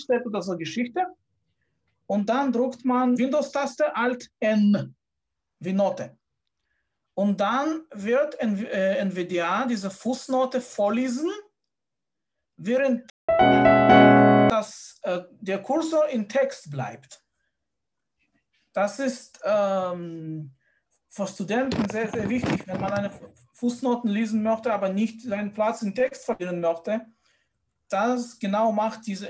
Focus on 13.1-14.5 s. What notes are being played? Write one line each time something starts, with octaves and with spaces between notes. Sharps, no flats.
E5
B2 G#3 C#4 F#5
E5
B2 G#3 C#4 F#5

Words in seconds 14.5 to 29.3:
das, äh, der Kursor in Text bleibt. Das ist ähm, für Studenten sehr, sehr wichtig, wenn man eine Fußnoten lesen möchte, aber nicht seinen Platz im Text verlieren möchte das genau macht diese